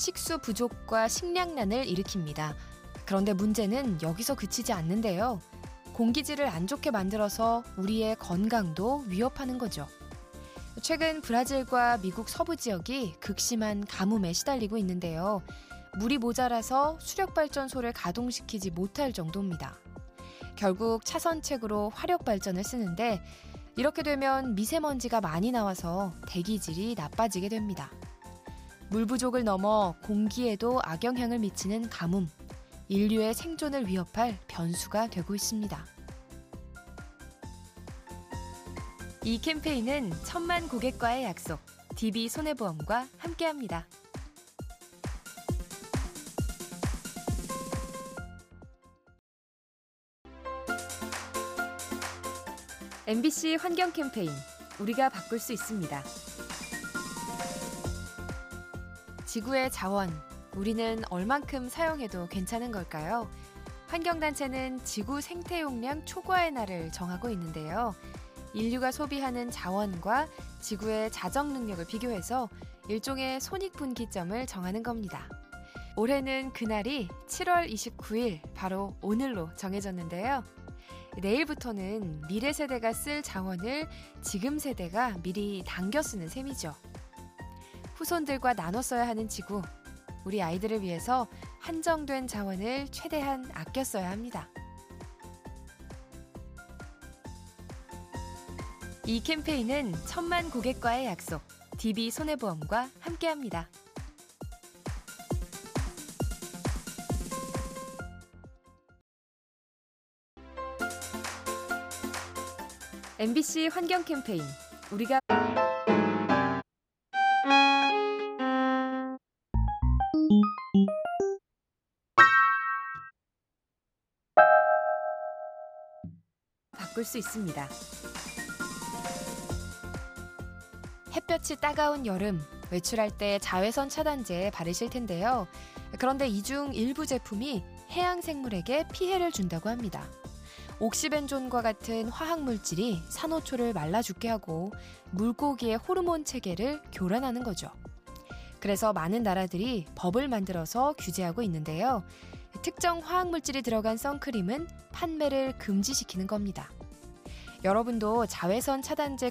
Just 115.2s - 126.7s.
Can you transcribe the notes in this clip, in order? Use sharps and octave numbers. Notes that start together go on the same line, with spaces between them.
G#1 E2 A3 F#5 A#5
C5 E5 A5
G#2 E3 F#3 G#3 A3
F#2 C3 G4 D5 G#5
G5
C#4 G#5
G#4
C4
A1
G#5
B1
G5
D#4
G#3
D#6
C6
G3
D#5
F5
G4
C#6 E6 G6 A#6
D#5 F5 F#5 G#5 E6 G6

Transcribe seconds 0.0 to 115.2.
식수 부족과 식량난을 일으킵니다. 그런데 문제는 여기서 그치지 않는데요. 공기질을 안 좋게 만들어서 우리의 건강도 위협하는 거죠. 최근 브라질과 미국 서부 지역이 극심한 가뭄에 시달리고 있는데요. 물이 모자라서 수력발전소를 가동시키지 못할 정도입니다. 결국 차선책으로 화력 발전을 쓰는데 이렇게 되면 미세먼지가 많이 나와서 대기질이 나빠지게 됩니다. 물 부족을 넘어 공기에도 악영향을 미치는 가뭄, 인류의 생존을 위협할 변수가 되고 있습니다. 이 캠페인은 천만 고객과의 약속, DB 손해보험과 함께합니다. MBC 환경 캠페인 우리가 바꿀 수 있습니다. 지구의 자원, 우리는 얼만큼 사용해도 괜찮은 걸까요? 환경단체는 지구 생태 용량 초과의 날을 정하고 있는데요. 인류가 소비하는 자원과 지구의 자정 능력을 비교해서 일종의 손익분기점을 정하는 겁니다. 올해는 그날이 7월 29일, 바로 오늘로 정해졌는데요. 내일부터는 미래 세대가 쓸 자원을 지금 세대가 미리 당겨 쓰는 셈이죠. 후손들과 나눠 써야 하는 지구, 우리 아이들을 위해서 한정된 자원을 최대한 아껴 써야 합니다. 이 캠페인은 천만 고객과의 약속, DB 손해보험과 함께합니다. MBC 환경 캠페인 우리가